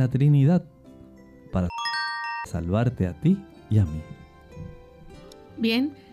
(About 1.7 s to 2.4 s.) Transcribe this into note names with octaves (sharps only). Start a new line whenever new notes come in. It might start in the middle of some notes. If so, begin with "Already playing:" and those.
Already playing: A#5
D6
A#6
G6
G6
A#5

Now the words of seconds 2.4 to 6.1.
salvarte a ti y a mí. Bien,